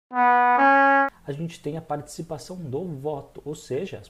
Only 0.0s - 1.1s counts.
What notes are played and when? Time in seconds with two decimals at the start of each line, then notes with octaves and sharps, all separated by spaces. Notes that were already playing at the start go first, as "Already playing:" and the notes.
0.14 B3
0.58 C#4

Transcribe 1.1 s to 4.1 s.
a gente tem a participação do voto, ou seja, as